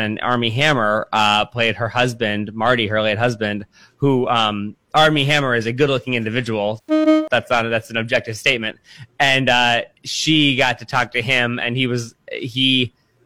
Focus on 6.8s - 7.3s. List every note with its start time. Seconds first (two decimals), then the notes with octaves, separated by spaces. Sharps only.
6.90 D#4
7.06 D#4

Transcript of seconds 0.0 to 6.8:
And Armie Hammer uh, played her husband, Marty, her late husband, who um, Armie Hammer is a good-looking individual.